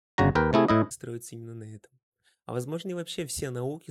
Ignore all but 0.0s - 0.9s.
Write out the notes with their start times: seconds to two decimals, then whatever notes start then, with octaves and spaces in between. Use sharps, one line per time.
0.18 G1 C#3 F#4 A#5
0.35 D#2 A#4 B4 G5
0.53 C3 A3 E4 G#4
0.68 A2 E4 D#5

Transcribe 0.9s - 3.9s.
строятся именно на этом. А возможно, и вообще все науки